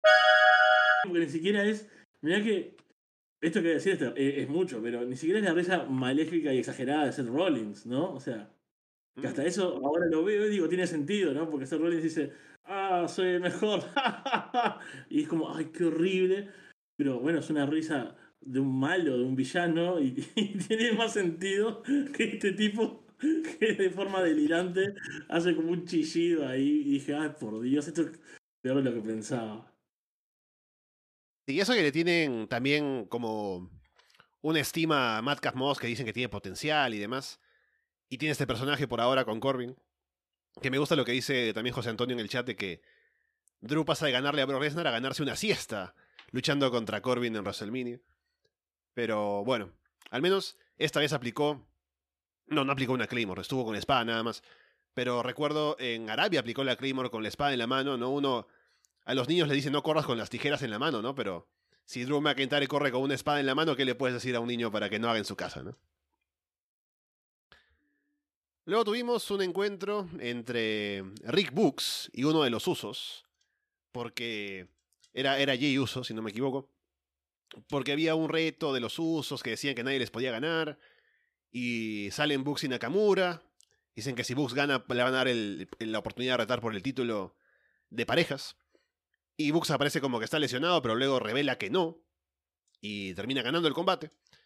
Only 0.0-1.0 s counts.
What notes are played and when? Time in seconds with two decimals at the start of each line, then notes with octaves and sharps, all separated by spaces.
0.04 D#5 F#5 F6 F#6 G#6